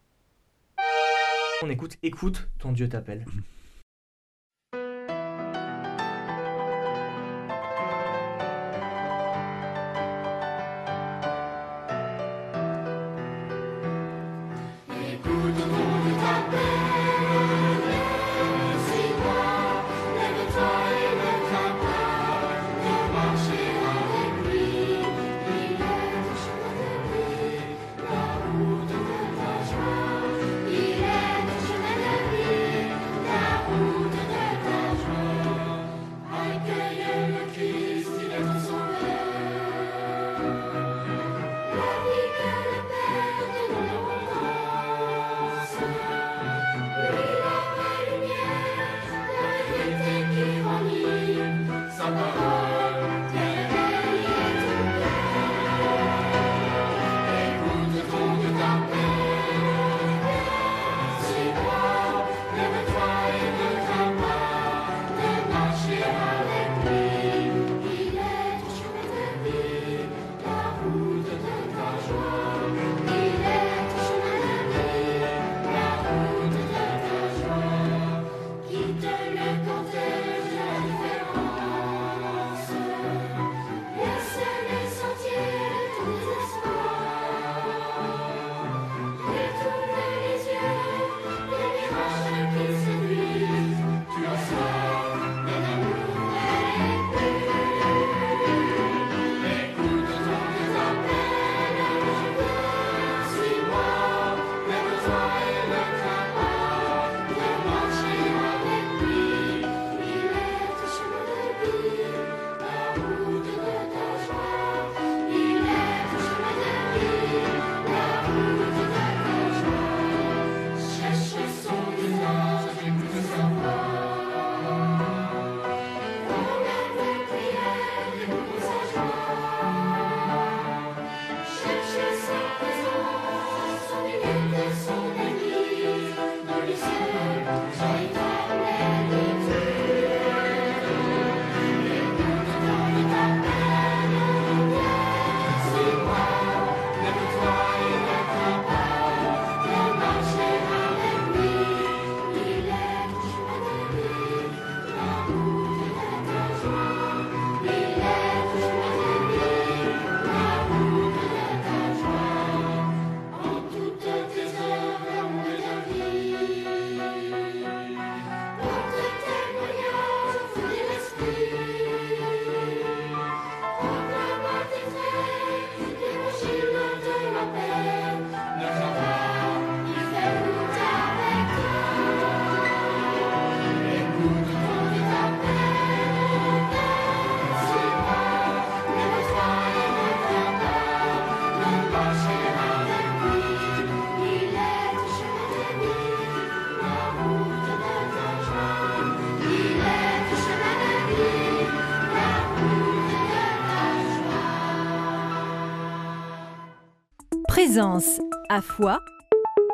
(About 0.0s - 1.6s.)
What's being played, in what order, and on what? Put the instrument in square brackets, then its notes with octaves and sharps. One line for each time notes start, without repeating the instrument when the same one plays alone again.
[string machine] A#4 D#5 [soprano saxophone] G5